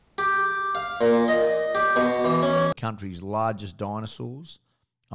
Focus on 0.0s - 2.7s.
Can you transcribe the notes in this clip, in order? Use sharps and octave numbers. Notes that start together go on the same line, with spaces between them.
G4
F5
A#2
D#5
G4
B2
E3
C#4